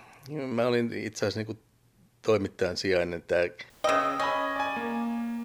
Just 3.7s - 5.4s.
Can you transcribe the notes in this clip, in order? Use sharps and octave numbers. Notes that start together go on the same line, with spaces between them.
C#3 D#5 G5 E6
C#4 D#5 G#5 B5
D5 G#5
A#3